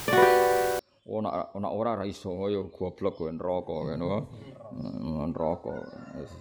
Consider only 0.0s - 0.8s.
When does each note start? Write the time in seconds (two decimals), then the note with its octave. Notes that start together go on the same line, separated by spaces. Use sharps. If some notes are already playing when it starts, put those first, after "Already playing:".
0.08 D5
0.13 F#4
0.17 B4
0.22 G4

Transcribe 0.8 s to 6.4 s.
Oh nak nak ora ra iso ya goblok kowe neraka ngono. Neraka.